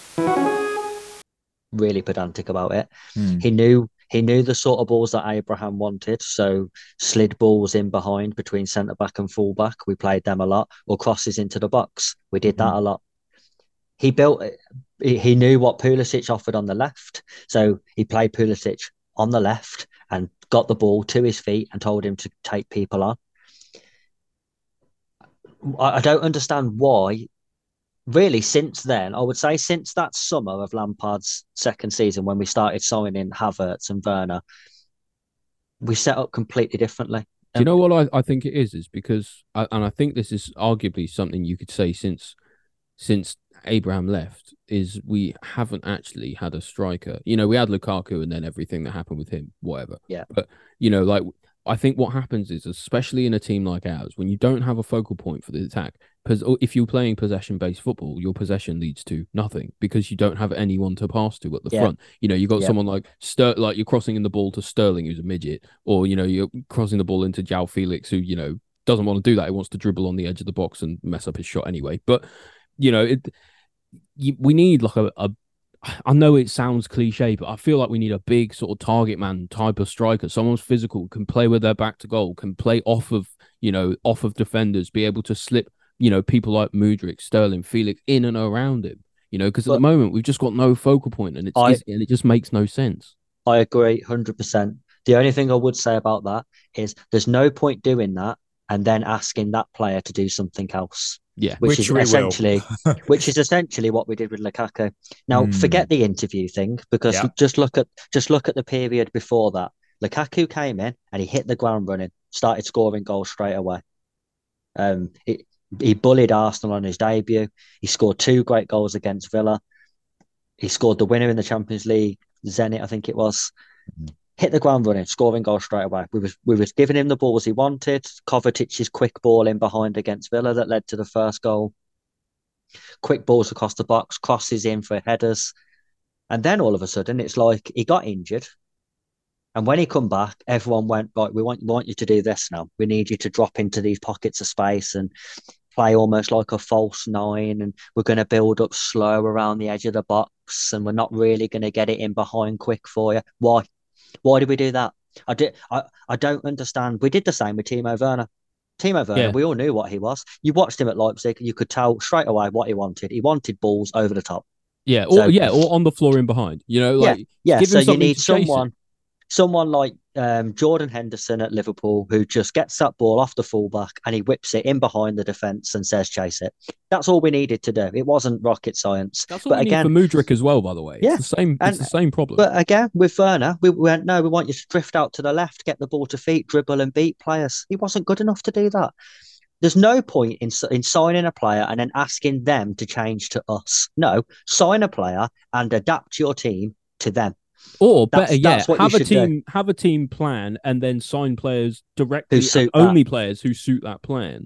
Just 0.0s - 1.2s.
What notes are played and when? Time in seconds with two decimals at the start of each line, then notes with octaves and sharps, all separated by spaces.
0.18 E3
0.27 F#4
0.37 C#4
0.46 G#4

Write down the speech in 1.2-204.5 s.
really pedantic about it. Mm. He knew he knew the sort of balls that Abraham wanted. So slid balls in behind between centre back and full back. We played them a lot, or crosses into the box. We did that a lot. He built. He knew what Pulisic offered on the left, so he played Pulisic on the left and got the ball to his feet and told him to take people on. I, don't understand why. Really, since then, I would say since that summer of Lampard's second season, when we started signing in Havertz and Werner, we set up completely differently. Do you know what I, I think it is? Is because, and I think this is arguably something you could say since since Abraham left, is we haven't actually had a striker. You know, we had Lukaku, and then everything that happened with him, whatever. Yeah. But you know, like I think what happens is, especially in a team like ours, when you don't have a focal point for the attack, because if you're playing possession based football, your possession leads to nothing because you don't have anyone to pass to at the Yeah. front. You know, you got Yeah. someone like Ster, like you're crossing in the ball to Sterling, who's a midget, or you know, you're crossing the ball into João Felix, who you know doesn't want to do that. He wants to dribble on the edge of the box and mess up his shot anyway. But you know, it you, we need like a, a. I know it sounds cliche, but I feel like we need a big sort of target man type of striker. Someone's physical, can play with their back to goal, can play off of you know off of defenders, be able to slip you know people like Mudryk, Sterling, Felix in and around him. You know, because at the moment we've just got no focal point, and it's I- easy, and it just makes no sense. I agree 100%. The only thing I would say about that is there's no point doing that and then asking that player to do something else, Yeah, which, Which is we will. essentially which is essentially what we did with Lukaku. Now, Hmm. forget the interview thing because Yeah. just look at just look at the period before that. Lukaku came in and he hit the ground running, started scoring goals straight away. Um, he, he bullied Arsenal on his debut. He scored two great goals against Villa. He scored the winner in the Champions League, Zenit, I think it was. Hit the ground running, scoring goals straight away. We was we was giving him the balls he wanted. Kovacic quick ball in behind against Villa that led to the first goal. Quick balls across the box, crosses in for headers, and then all of a sudden it's like he got injured. And when he come back, everyone went right. We want we want you to do this now. We need you to drop into these pockets of space and play almost like a false nine. And we're going to build up slow around the edge of the box, and we're not really going to get it in behind quick for you. Why? Why did we do that? I did. I, I don't understand. We did the same with Timo Werner. Timo Werner, Yeah. we all knew what he was. You watched him at Leipzig, you could tell straight away what he wanted. He wanted balls over the top. Yeah, or So- yeah, or on the floor in behind. You know, like Yeah, Give him so you need someone, someone like um, Jordan Henderson at Liverpool who just gets that ball off the fullback and he whips it in behind the defence and says, "Chase it." That's all we needed to do. It wasn't rocket science. that's what but we again, need for Mudryk as well. By the way, Yeah, it's the same. and- it's the same problem. but again, with Werner, we went, no, we want you to drift out to the left, get the ball to feet, dribble and beat players. He wasn't good enough to do that. There's no point in, in signing a player and then asking them to change to us. No, sign a player and adapt your team to them. Or That's- better yet, that's what you have a should do. team have a team plan and then sign players directly, and suit that. only players who suit that plan.